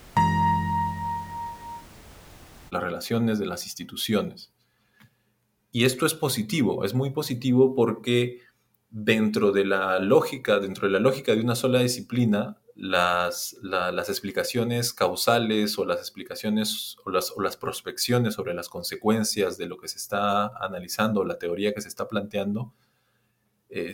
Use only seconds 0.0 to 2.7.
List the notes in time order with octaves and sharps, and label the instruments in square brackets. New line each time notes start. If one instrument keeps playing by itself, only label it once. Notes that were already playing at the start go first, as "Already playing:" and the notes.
[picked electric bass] F#2 E3 G#3 [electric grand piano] A#5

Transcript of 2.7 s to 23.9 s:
las relaciones, de las instituciones. Y esto es positivo, es muy positivo porque dentro de la lógica, dentro de la lógica de una sola disciplina, las, las explicaciones causales o las explicaciones o las, o las, prospecciones sobre las consecuencias de lo que se está analizando, la teoría que se está planteando, eh,